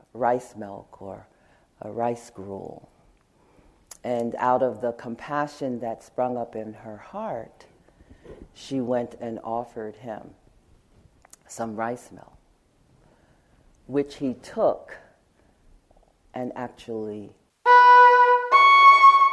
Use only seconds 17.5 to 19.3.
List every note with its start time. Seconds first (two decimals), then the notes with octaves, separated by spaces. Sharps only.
17.66 B4
18.52 C#6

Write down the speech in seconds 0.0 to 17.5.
rice milk or a rice gruel. And out of the compassion that sprung up in her heart, she went and offered him some rice milk which he took and actually